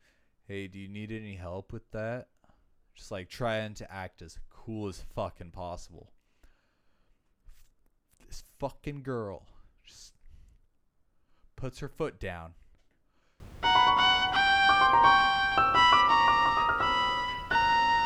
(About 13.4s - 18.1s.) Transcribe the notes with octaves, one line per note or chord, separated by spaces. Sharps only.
F#5 A#5
B5
C#6
F#5
G5
D6
C6
A#5
G5 C#6
E6
B5 E6
D6
A#5 C#6
D6
D6
D#6
F6
B5 E6
A#5 F#6